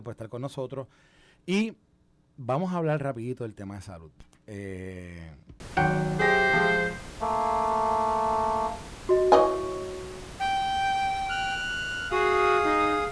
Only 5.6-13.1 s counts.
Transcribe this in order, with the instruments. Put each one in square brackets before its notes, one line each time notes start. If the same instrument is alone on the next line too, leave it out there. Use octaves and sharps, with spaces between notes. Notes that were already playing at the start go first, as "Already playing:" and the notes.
[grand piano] G#1 [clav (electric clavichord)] F#3 F#5 G5
[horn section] G4 E5 [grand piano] G#4 A#6 [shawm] C5
[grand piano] F3 G#3
[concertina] A3 A#3
[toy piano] F#4 D#5
[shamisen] E3 D#5 G#5 [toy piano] C#5 C#6
[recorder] G5
[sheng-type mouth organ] F6 F#6
[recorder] F#4 [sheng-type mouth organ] G#4 F5 D#6
[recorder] D#4